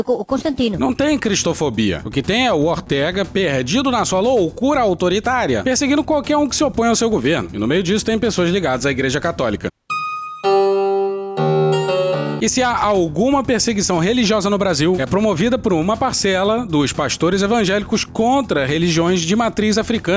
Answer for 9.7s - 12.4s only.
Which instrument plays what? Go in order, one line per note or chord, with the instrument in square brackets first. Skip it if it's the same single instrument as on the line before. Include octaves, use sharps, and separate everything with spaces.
[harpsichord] D#6
G3
D#2
A#4
F#3
D2